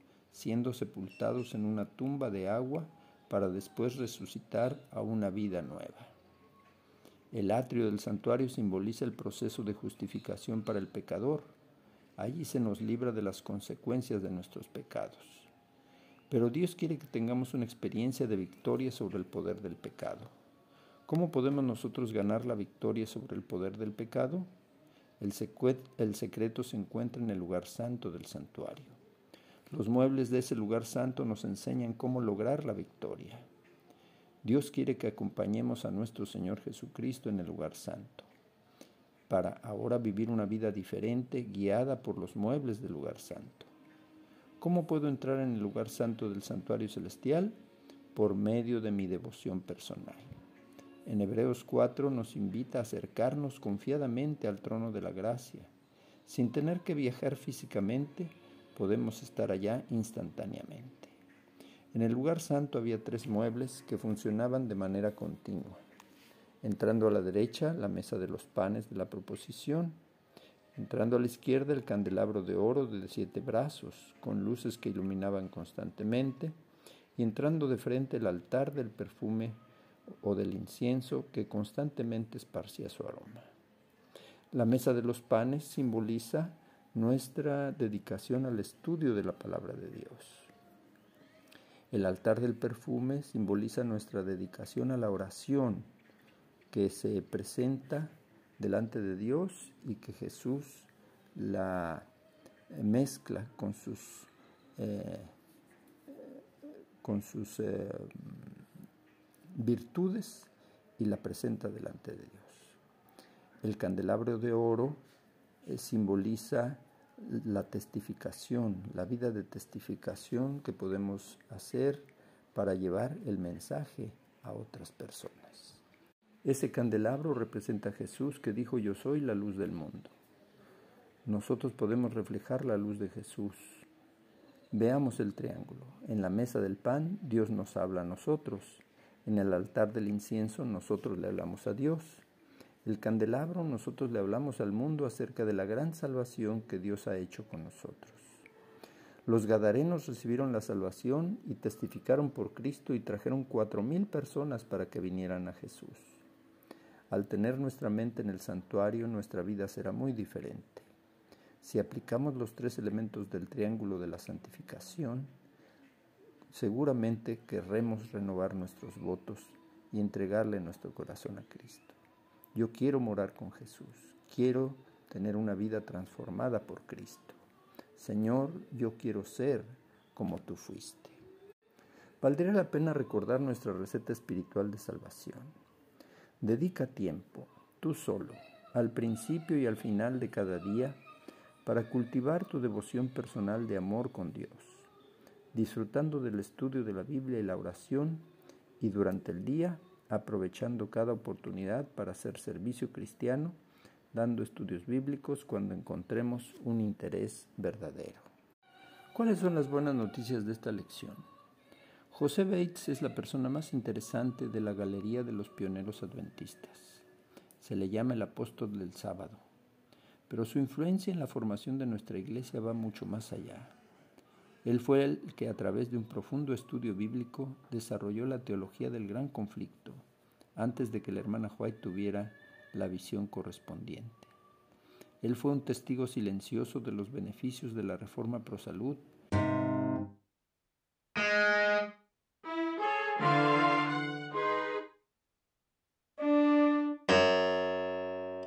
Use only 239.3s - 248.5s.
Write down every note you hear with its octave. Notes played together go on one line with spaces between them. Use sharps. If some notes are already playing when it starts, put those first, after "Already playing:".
G#2 C3
G#3
E4
G#4 A4 C#5
D3 E3 F5 C6
F#5
D#4 G#4 B4 C6
D4 D5
F#2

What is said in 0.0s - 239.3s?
siendo sepultados en una tumba de agua para después resucitar a una vida nueva. El atrio del santuario simboliza el proceso de justificación para el pecador. Allí se nos libra de las consecuencias de nuestros pecados. Pero Dios quiere que tengamos una experiencia de victoria sobre el poder del pecado. ¿Cómo podemos nosotros ganar la victoria sobre el poder del pecado? El, secreto se encuentra en el lugar santo del santuario. Los muebles de ese lugar santo nos enseñan cómo lograr la victoria. Dios quiere que acompañemos a nuestro Señor Jesucristo en el lugar santo, para ahora vivir una vida diferente guiada por los muebles del lugar santo. ¿Cómo puedo entrar en el lugar santo del santuario celestial? Por medio de mi devoción personal. En Hebreos 4 nos invita a acercarnos confiadamente al trono de la gracia. Sin tener que viajar físicamente, podemos estar allá instantáneamente. En el lugar santo había tres muebles que funcionaban de manera continua. Entrando a la derecha, la mesa de los panes de la proposición. Entrando a la izquierda, el candelabro de oro de siete brazos, con luces que iluminaban constantemente. Y entrando de frente, el altar del perfume o del incienso que constantemente esparcía su aroma. La mesa de los panes simboliza nuestra dedicación al estudio de la palabra de Dios. El altar del perfume simboliza nuestra dedicación a la oración que se presenta delante de Dios y que Jesús la mezcla con sus, eh, con sus eh, virtudes y la presenta delante de Dios. El candelabro de oro eh, simboliza la testificación, la vida de testificación que podemos hacer para llevar el mensaje a otras personas. Ese candelabro representa a Jesús que dijo yo soy la luz del mundo. Nosotros podemos reflejar la luz de Jesús. Veamos el triángulo. En la mesa del pan Dios nos habla a nosotros. En el altar del incienso nosotros le hablamos a Dios. El candelabro nosotros le hablamos al mundo acerca de la gran salvación que Dios ha hecho con nosotros. Los gadarenos recibieron la salvación y testificaron por Cristo y trajeron cuatro mil personas para que vinieran a Jesús. Al tener nuestra mente en el santuario, nuestra vida será muy diferente. Si aplicamos los tres elementos del triángulo de la santificación, seguramente querremos renovar nuestros votos y entregarle nuestro corazón a Cristo. Yo quiero morar con Jesús, quiero tener una vida transformada por Cristo. Señor, yo quiero ser como tú fuiste. Valdría la pena recordar nuestra receta espiritual de salvación. Dedica tiempo, tú solo, al principio y al final de cada día, para cultivar tu devoción personal de amor con Dios, disfrutando del estudio de la Biblia y la oración, y durante el día aprovechando cada oportunidad para hacer servicio cristiano, dando estudios bíblicos cuando encontremos un interés verdadero. ¿Cuáles son las buenas noticias de esta lección? José Bates es la persona más interesante de la galería de los pioneros adventistas. Se le llama el apóstol del sábado, pero su influencia en la formación de nuestra iglesia va mucho más allá. Él fue el que a través de un profundo estudio bíblico desarrolló la teología del gran conflicto, antes de que la hermana White tuviera la visión correspondiente. Él fue un testigo silencioso de los beneficios de la reforma pro salud